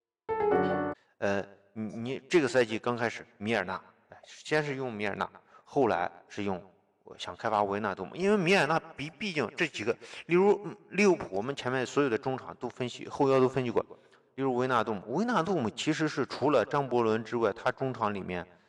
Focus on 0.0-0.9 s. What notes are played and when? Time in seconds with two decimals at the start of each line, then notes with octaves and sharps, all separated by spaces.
0.29 A4
0.40 G#4
0.51 F#2 D3 D4 F#4
0.70 D4 F#4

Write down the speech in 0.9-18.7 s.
呃，你你这个赛季刚开始，米尔纳，先是用米尔纳，后来是用。我想开发维纳杜姆，因为米尔纳毕毕竟这几个，例如利物浦，我们前面所有的中场都分析，后腰都分析过。例如维纳杜姆，维纳杜姆其实是除了张伯伦之外，他中场里面，